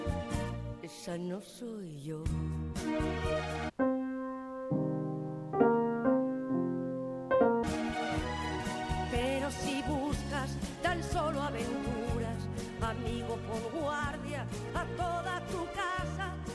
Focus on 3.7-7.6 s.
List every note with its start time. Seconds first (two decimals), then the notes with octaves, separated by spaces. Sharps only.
3.79 C4 C5
4.70 C3 D#3 G3
5.53 G4
5.60 A#3 A#4
6.05 C4 C5
6.50 C3 F3
7.31 C5
7.41 A#3 A#4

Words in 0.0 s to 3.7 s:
esa no soy yo.